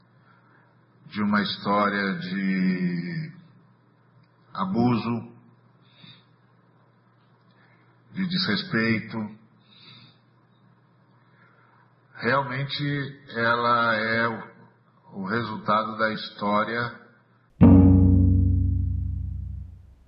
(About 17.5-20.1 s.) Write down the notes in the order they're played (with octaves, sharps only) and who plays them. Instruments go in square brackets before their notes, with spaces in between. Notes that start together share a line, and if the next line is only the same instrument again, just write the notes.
[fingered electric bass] C2 F#2 A#3 C#4